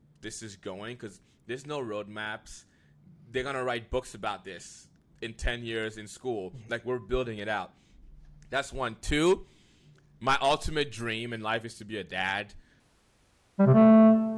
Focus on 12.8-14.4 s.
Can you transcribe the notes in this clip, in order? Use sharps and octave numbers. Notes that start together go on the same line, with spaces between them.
G3
C3
A3